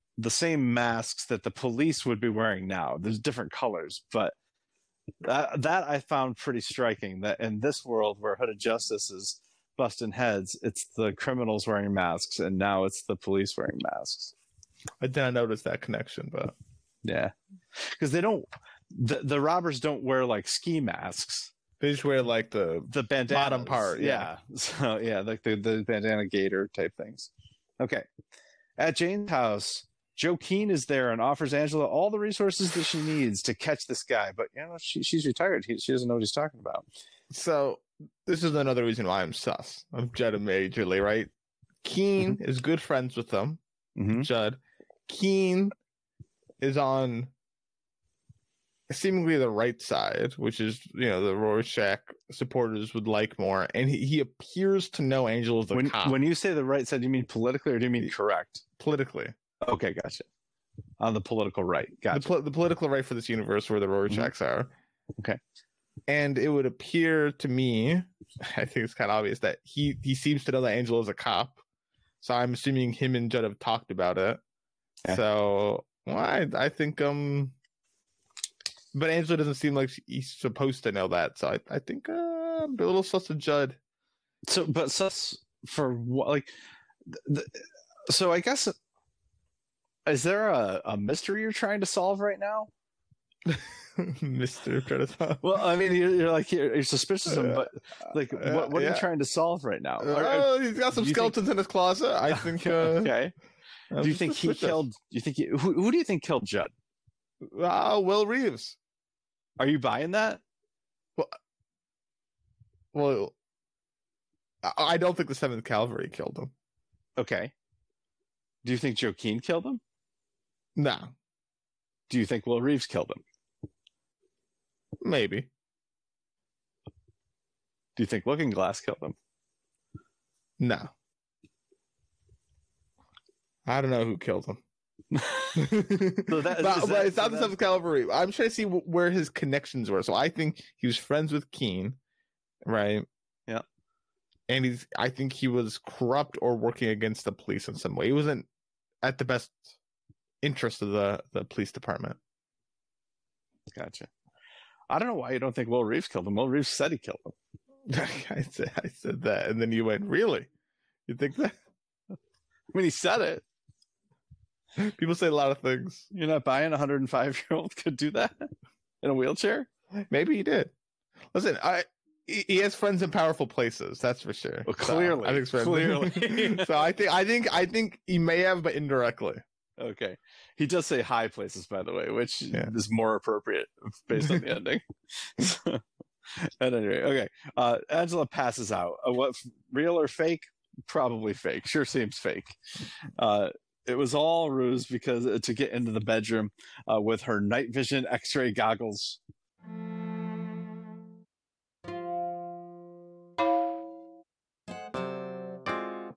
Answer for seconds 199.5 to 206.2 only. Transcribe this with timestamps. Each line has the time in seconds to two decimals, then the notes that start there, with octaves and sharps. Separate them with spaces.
199.62 F3 A3
201.84 F3 F4
203.38 E4 C#5 F5 B5
204.68 G#3 C5 F#5
204.94 C3 F#3 C5 D5
205.66 G#3 C4 F4 F#4 D5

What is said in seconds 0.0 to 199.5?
the same masks that the police would be wearing now. There's different colors, but that that I found pretty striking. That in this world where Hooded Justice is busting heads, it's the criminals wearing masks, and now it's the police wearing masks. I did not notice that connection, but Yeah, because they don't. The, the robbers don't wear like ski masks. they just wear like the the bandana Bottom part, yeah. So yeah, like the, the bandana gator type things. Okay. At Jane's house, Joe Keene is there and offers Angela all the resources that she needs to catch this guy. But you know, she, she's retired. He, she doesn't know what he's talking about. So this is another reason why I'm sus of Judd and majorly, right? Keene is good friends with them. Mm-hmm. Judd. Keene is on seemingly the right side, which is you know the Rorschach supporters would like more, and he, he appears to know Angel is the When, cop when you say the right side, do you mean politically or do you mean correct? politically. Okay, gotcha. On the political right. The, Gotcha. pol- the political right for this universe where the Rorschachs are. Mm-hmm. Okay. And it would appear to me, I think it's kind of obvious that he he seems to know that Angel is a cop. So I'm assuming him and Judd have talked about it. Yeah. So well, I I think um, but Angela doesn't seem like he's supposed to know that. So I I think uh, I'm a little sus of Judd. so, but sus for what? Like, th- th- so I guess is there a, a mystery you're trying to solve right now? Mister. Well, I mean, you're, you're like you're, you're suspicious of him, but like, Uh, what, what are you trying to solve right now? Oh, he's got some you think- skeletons in his closet. I think. Uh, okay. I'm Do you think he killed? Do you think he, who, who do you think killed Judd? Ah, Will Reeves. Are you buying that? Well, I I don't think the Seventh Cavalry killed him. Okay. Do you think Joe Keene killed him? No, Do you think Will Reeves killed him? maybe. Do you think Looking Glass killed him? No. I don't know who killed him. So that- but, is but it's not the Seventh Cavalry. I'm trying to see wh- where his connections were. So I think he was friends with Keene, right? Yeah. And he's. I think he was corrupt or working against the police in some way. He wasn't at the best interest of the the police department. Gotcha. I don't know why you don't think Will Reeves killed him. Will Reeves said he killed him. I said I said that, and then you went, "Really? You think that?" When he said it, People say a lot of things. you're not buying a 105 year old could do that in a wheelchair. Maybe he did. Listen, I he has friends in powerful places. That's for sure. Well, So, clearly, I think so. clearly. so I think I think I think he may have, but indirectly. Okay. He does say high places, by the way, which Yeah. is more appropriate based on the ending. At any rate, okay. Uh, Angela passes out. Uh, what real or fake? Probably fake. Sure seems fake. Uh, it was all ruse because uh, to get into the bedroom uh, with her night vision X-ray goggles,